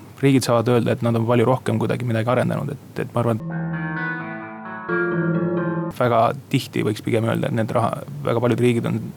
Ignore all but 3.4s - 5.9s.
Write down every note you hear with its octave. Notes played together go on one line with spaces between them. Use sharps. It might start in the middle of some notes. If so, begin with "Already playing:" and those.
Already playing: E3 E4
D#2
D#3
B3
A2
A2
F#3
F3 A#3 F4
G#2 E3 E4
G#2 F3 F4
E3 F3 E4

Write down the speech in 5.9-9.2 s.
et väga tihti võiks pigem öelda, et need raha, väga paljud riigid on,